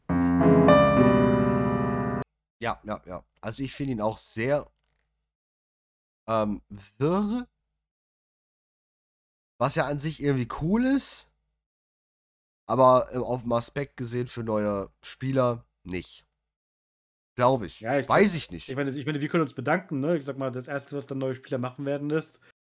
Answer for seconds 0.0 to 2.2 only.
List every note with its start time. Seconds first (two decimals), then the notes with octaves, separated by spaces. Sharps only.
0.09 F2
0.39 C#3 E3 G#3
0.68 C#2 D5
0.96 B2 G3